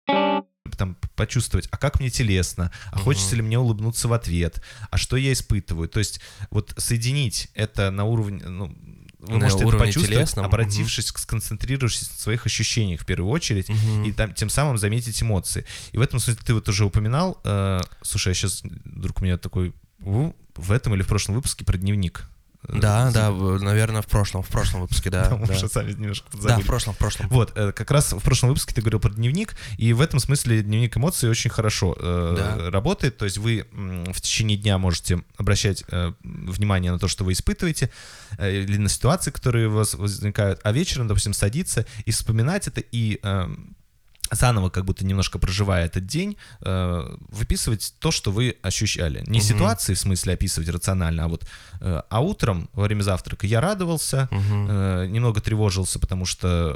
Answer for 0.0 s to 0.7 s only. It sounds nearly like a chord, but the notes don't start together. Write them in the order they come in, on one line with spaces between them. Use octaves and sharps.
C#4 G3 D4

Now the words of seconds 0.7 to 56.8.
там почувствовать, а как мне телесно, а хочется ли мне улыбнуться в ответ, а что я испытываю. То есть вот соединить это на уровне, ну, вы На можете это почувствовать, телесном, обратившись, сконцентрируешься на своих ощущениях в первую очередь, Мгм. и там, тем самым заметить эмоции. И в этом смысле ты вот уже упоминал, э, слушай, я сейчас вдруг у меня такой, в этом или в прошлом выпуске про дневник. Э, Да, да, наверное, в прошлом, в прошлом выпуске, да. Да. что сами немножко Да, подзабыли. в прошлом, в прошлом. Вот, э, как раз в прошлом выпуске ты говорил про дневник, и в этом смысле дневник эмоций очень хорошо э, Да. работает. То есть вы в течение дня можете обращать внимание на то, что вы испытываете, или на ситуации, которые у вас возникают, а вечером, допустим, садиться и вспоминать это, и э, заново, как будто немножко проживая этот день, э, выписывать то, что вы ощущали. Не Мгм. ситуации, в смысле, описывать рационально, а вот э, а утром во время завтрака я радовался, Мгм. Э, немного тревожился, потому что